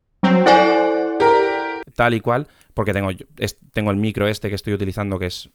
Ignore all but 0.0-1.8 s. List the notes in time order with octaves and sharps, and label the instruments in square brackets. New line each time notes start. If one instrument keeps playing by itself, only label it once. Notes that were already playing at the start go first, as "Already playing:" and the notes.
[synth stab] F#3 C4
[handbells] E4 A4 G#5 [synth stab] C5 D5 F#5
[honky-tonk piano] G4 A#4